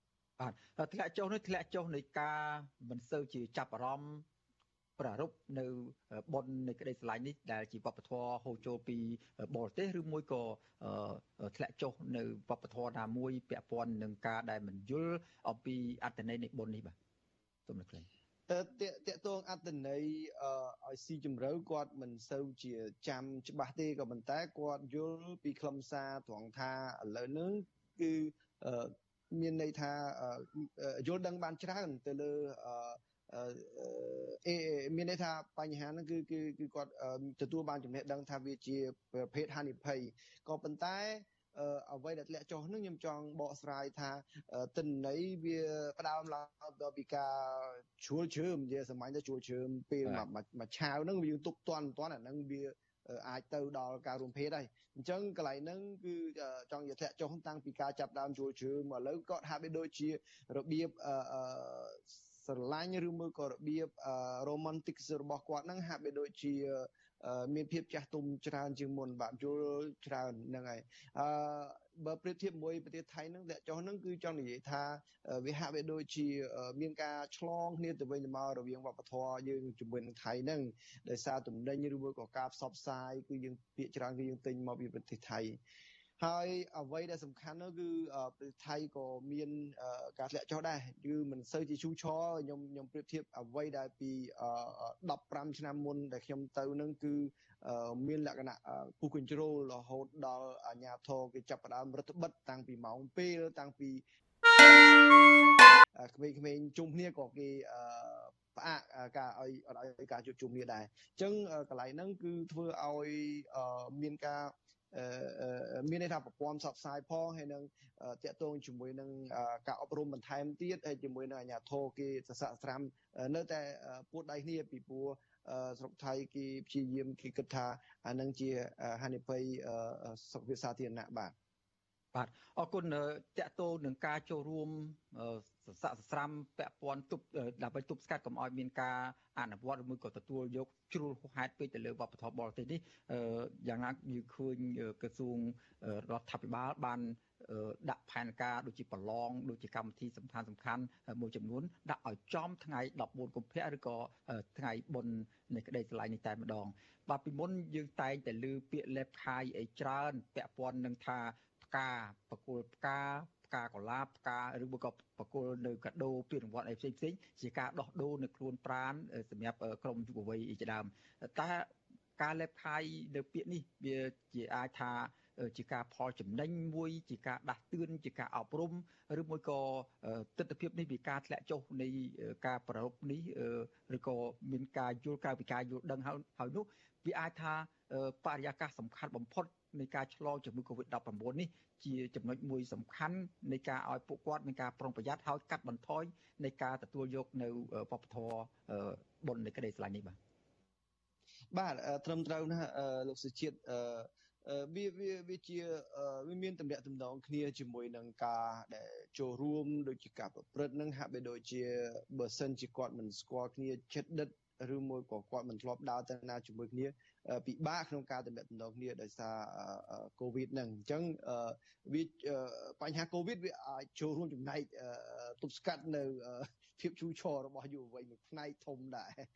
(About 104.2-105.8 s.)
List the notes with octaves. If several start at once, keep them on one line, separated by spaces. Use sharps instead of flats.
A#4
D4
C#6
B4 A5 C6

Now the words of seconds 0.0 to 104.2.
បាទធ្លាក់ចុះនេះធ្លាក់ចុះនៃការមិនសូវជាចាប់អារម្មណ៍ប្រារព្ធនៅបុណ្យនៃក្តីស្រឡាញ់នេះដែលជាវប្បធម៌ហូរចូលពីបរទេសឬមួយក៏ធ្លាក់ចុះនៅវប្បធម៌ណាមួយពាក់ព័ន្ធនឹងការដែលមិនយល់អំពីអត្តន័យនៃបុណ្យនេះបាទសូមលោកលេងតើតកតងអត្តន័យឲ្យស៊ីជម្រៅគាត់មិនសូវជាចាំច្បាស់ទេក៏ប៉ុន្តែគាត់យល់ពីខ្លឹមសារត្រង់ថាឥឡូវហ្នឹងគឺមានន័យថាយល់ដឹងបានច្រើនទៅលើអឺមានន័យថាបញ្ហាហ្នឹងគឺគឺគឺគាត់ទទួលបានចំណេះដឹងថាវាជាប្រភេទហានិភ័យក៏ប៉ុន្តែអ្វីដែលធ្លាក់ចុះហ្នឹងខ្ញុំចង់បកស្រាយថាតិន័យវាផ្ដើមឡើងដល់ពីការជួលជើមនិយាយសម័យទៅជួលជើមពេលមួយឆាវហ្នឹងយើងទុកតន់តន់អាហ្នឹងវាអាចទៅដល់ការរួមភេទហើយអញ្ចឹងកន្លែងហ្នឹងគឺចង់និយាយធ្លាក់ចុះតាំងពីការចាប់ដើមជួលជើមឥឡូវក៏ហាក់បីដូចជារបៀបអឺស្រឡាញ់ឬមួយក៏របៀប romantic របស់គាត់ហ្នឹងហាក់បីដូចជា មានភាពចាស់ទុំច្រើនជាងមុនបាទយល់ច្រើនហ្នឹងហើយអឺបើប្រៀបធៀបមួយប្រទេសថៃហ្នឹងតែចុះហ្នឹងគឺចង់និយាយថាវាហាក់បីដូចជាមានការឆ្លងគ្នាទៅវិញទៅមករវាងវប្បធម៌យើងជាមួយនឹងថៃហ្នឹងដោយសារទំនិញឬមួយក៏ការផ្សព្វផ្សាយគឺយើងពាក្យច្រើនគឺយើងទិញមកពីប្រទេសថៃហើយអ្វីដែលសំខាន់នោះគឺប្រទេសថៃក៏មានការធ្លាក់ចុះដែរគឺមិនសូវជាឈូឆរខ្ញុំខ្ញុំប្រៀបធៀបអ្វីដែលពី 15ឆ្នាំមុនដែលខ្ញុំទៅនឹងគឺ មានលក្ខណៈ ពុះ control រហូតដល់អាជ្ញាធរគេចាប់ផ្ដើមរដ្ឋបិទតាំងពីម៉ោងពេលតាំងពី